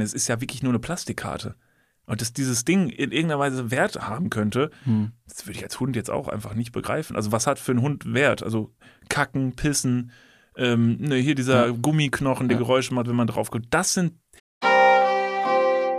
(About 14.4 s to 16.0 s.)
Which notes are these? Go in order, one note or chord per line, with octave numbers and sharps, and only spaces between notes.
G3 C4 A#4
G4
C4 F4 G4